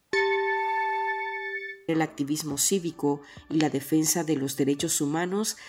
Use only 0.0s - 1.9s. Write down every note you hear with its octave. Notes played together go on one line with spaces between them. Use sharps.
G4 A5 A6 C#7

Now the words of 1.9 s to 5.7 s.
el activismo cívico y la defensa de los derechos humanos